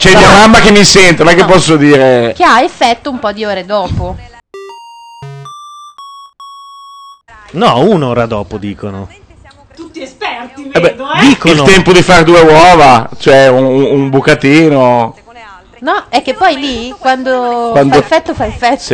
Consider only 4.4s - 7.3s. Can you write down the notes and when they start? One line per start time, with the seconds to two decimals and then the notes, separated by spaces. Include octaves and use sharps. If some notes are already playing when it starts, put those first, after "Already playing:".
4.54 G4
4.69 A#5
5.22 C#3
5.45 D6
5.98 C#6
6.41 C#6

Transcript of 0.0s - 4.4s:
c'è mia mamma che mi sente, non è che No. posso dire. Che ha effetto un po' di ore dopo.